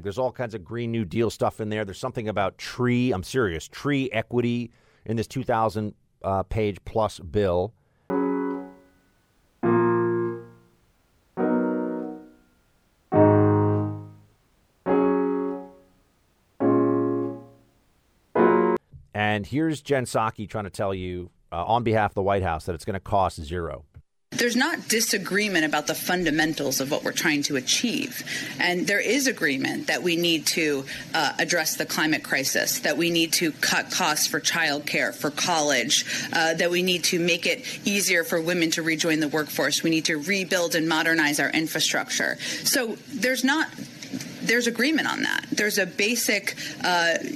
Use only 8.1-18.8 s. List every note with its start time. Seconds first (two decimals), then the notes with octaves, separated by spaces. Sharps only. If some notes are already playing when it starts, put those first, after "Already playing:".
Already playing: F#3 C#4 G#4 B4
9.63 A#2 F3 A#3
11.37 F#3 B3 D#4 A#4
13.12 G#2 D#3 G#3 D#4 F#4
14.86 F#3 C#4 G#4
16.60 A#2 G#3 C#4
18.35 F#3 A#3 F4 G#4 B4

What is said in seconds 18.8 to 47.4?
And here's Jen Psaki trying to tell you uh, on behalf of the White House that it's going to cost zero. There's not disagreement about the fundamentals of what we're trying to achieve. And there is agreement that we need to uh, address the climate crisis, that we need to cut costs for childcare, for college, uh, that we need to make it easier for women to rejoin the workforce. We need to rebuild and modernize our infrastructure. So there's not there's agreement on that. There's a basic uh,